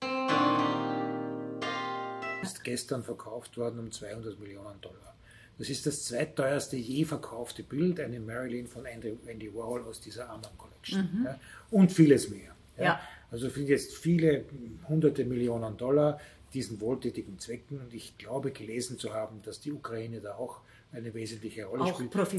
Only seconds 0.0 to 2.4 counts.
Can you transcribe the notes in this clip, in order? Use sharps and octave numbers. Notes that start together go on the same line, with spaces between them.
C4
A#2 D3 D#3 F4 F#4
D#4 G4
F4 G4 D#5 F5
E5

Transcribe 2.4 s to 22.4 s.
ist gestern verkauft worden um 200 Millionen Dollar. Das ist das zweitteuerste je verkaufte Bild, eine Marilyn von Andy, Andy Warhol aus dieser Amman Collection. Mhm. Ja, und vieles mehr. Ja. ja. Also für jetzt viele hunderte Millionen Dollar diesen wohltätigen Zwecken. Und ich glaube gelesen zu haben, dass die Ukraine da auch eine wesentliche Rolle auch spielt,